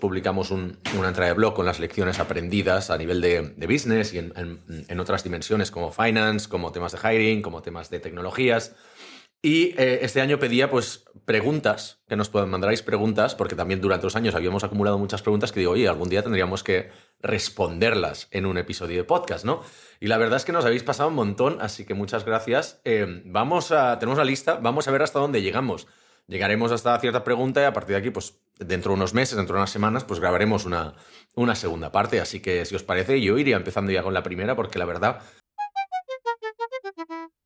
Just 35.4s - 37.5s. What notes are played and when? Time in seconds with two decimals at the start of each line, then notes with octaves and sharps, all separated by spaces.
35.58 G#5
35.76 G5
35.92 F#5
36.08 C5
36.25 A#4
36.42 A4
36.59 A#4
36.71 C5
36.84 G4
36.97 E4
37.09 E4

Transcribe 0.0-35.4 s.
publicamos una entrada de blog con las lecciones aprendidas a nivel de, business y en, en, otras dimensiones como finance, como temas de hiring, como temas de tecnologías. Y eh, este año pedía pues preguntas, que nos mandarais preguntas, porque también durante los años habíamos acumulado muchas preguntas que digo, oye, algún día tendríamos que responderlas en un episodio de podcast, ¿no? Y la verdad es que nos habéis pasado un montón, así que muchas gracias. Eh, vamos a, tenemos la lista, vamos a ver hasta dónde llegamos. Llegaremos hasta cierta pregunta y a partir de aquí, pues dentro de unos meses, dentro de unas semanas, pues grabaremos una, una segunda parte. Así que si os parece, yo iría empezando ya con la primera, porque la verdad